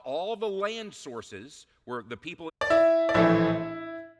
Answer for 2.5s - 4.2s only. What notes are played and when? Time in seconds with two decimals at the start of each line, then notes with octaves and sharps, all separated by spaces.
2.61 D5
2.70 E4 E5
3.09 D5
3.14 A#1 A2 E3 A3 E4 E5